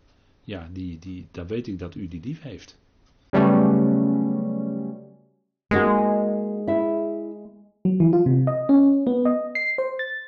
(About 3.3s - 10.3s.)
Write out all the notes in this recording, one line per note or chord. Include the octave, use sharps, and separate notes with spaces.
C#3 F#3 G3 A3 B3 C#4
G#3 A#3 D#4 F#4
E4 E5
F#3
E3
F4
C3
D#5
C#4
B3
D#5
C7
C5
A6